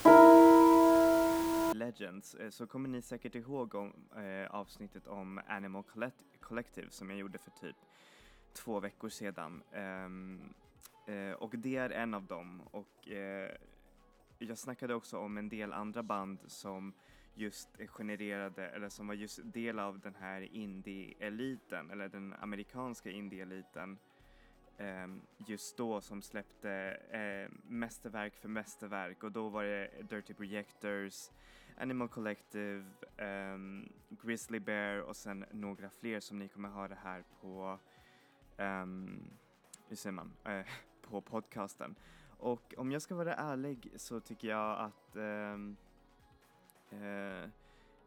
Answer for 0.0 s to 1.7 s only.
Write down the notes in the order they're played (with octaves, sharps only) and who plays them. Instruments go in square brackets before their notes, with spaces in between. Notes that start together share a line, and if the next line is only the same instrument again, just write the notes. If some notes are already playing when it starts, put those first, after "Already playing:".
[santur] E4 A#4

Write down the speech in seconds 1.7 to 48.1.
Legends eh, så kommer ni säkert ihåg om, eh, avsnittet om Animal Collect- Collective som jag gjorde för typ två veckor sedan. Ehm, eh, och det är en av dem och eh, jag snackade också om en del andra band som just genererade, eller som var just del av den här indie-eliten, eller den amerikanska indie-eliten ehm, just då som släppte eh, mästerverk för mästerverk och då var det Dirty Projectors, Animal Collective, eh, Grizzly Bear och sen några fler som ni kommer höra här på, eh, hur säger man, eh, på podcasten. Och om jag ska vara ärlig så tycker jag att ehm, eh,